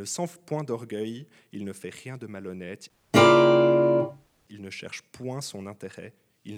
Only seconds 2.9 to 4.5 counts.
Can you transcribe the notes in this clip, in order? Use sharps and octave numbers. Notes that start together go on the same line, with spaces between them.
C#3 A#3 E4 F4 D5 G5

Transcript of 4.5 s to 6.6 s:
il ne cherche point son intérêt, il